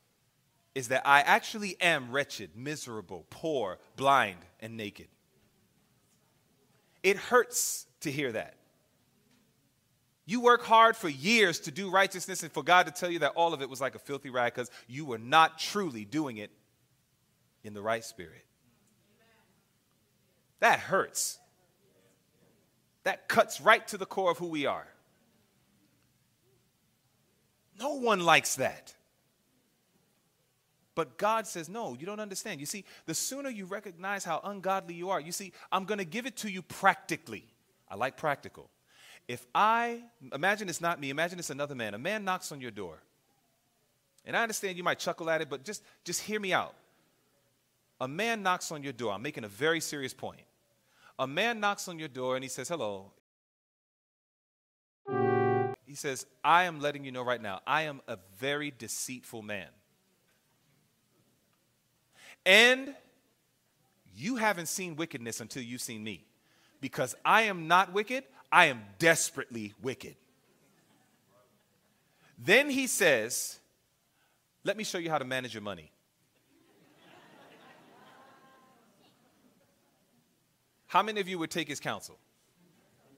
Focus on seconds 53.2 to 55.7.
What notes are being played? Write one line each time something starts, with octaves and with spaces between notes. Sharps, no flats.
A#2 C#3 F#4 G4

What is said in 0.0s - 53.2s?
is that I actually am wretched, miserable, poor, blind, and naked. It hurts to hear that. You work hard for years to do righteousness and for God to tell you that all of it was like a filthy rag because you were not truly doing it in the right spirit. That hurts. That cuts right to the core of who we are. No one likes that. But God says, no, you don't understand. You see, the sooner you recognize how ungodly you are, you see, I'm going to give it to you practically. I like practical. If I, imagine it's not me, imagine it's another man. A man knocks on your door. And I understand you might chuckle at it, but just, just hear me out. A man knocks on your door. I'm making a very serious point. A man knocks on your door and he says, hello.